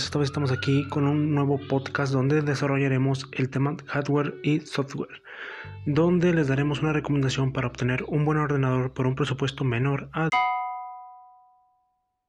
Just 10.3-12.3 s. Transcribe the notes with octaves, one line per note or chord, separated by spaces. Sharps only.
F#5 B5 D#6 C7